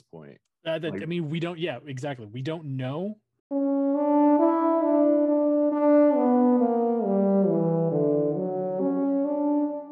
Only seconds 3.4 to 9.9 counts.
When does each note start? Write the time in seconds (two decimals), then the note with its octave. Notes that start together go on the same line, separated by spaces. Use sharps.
3.51 C#4
3.96 D4
4.39 E4
4.84 D4
5.28 D4
5.72 D4
6.16 B3
6.60 A#3
7.04 G3
7.48 E3
7.92 D3
8.36 F#3
8.81 C#4
9.25 D4